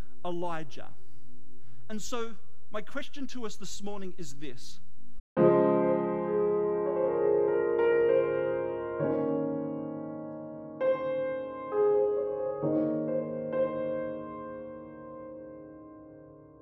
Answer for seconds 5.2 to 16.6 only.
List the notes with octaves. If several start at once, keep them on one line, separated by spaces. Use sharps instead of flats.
C#3 F3 G#3 C5
C5
G#4
C#5
C5
A#4
G#4
A#4
A#4
C5
D#3 A#3 C#4 C#5
C5
G#4
C5
C#5
C5
D#3 A#3 D#4 C#5
C5
C5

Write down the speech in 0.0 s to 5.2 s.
Elijah. And so my question to us this morning is this